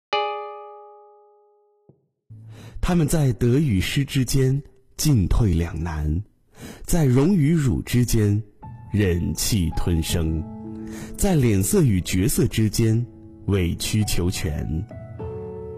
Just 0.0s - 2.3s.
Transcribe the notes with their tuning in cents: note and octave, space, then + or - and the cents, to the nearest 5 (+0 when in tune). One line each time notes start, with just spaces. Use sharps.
G#4 +0 D5 +0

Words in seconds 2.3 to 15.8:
他们在得与失之间进退两难，在荣与辱之间忍气吞声，在脸色与角色之间委曲求全。